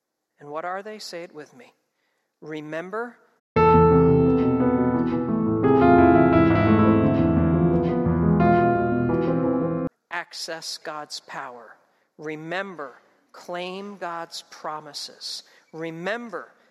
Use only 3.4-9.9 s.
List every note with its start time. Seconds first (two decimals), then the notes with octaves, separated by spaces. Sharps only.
3.56 E2 A4
3.74 E2
3.91 C3
4.08 C3
4.26 B3
4.42 B2
4.60 B3
4.77 B2
4.94 E3
5.12 E3
5.28 A3
5.46 A2
5.63 C3 G#4
5.81 E2 F4
5.98 E2 E4
6.15 E2 E4
6.33 G#2 E4
6.50 G#2
6.55 E4
6.67 A3
6.79 E4
6.85 C4
7.03 D3
7.19 E2
7.36 E2
7.53 F3
7.71 B3
7.89 B3
8.06 E2
8.23 G#3
8.40 B2 F4
8.58 B2
8.74 B2
8.92 B2
9.09 E3
9.27 C4
9.44 E3
9.62 C4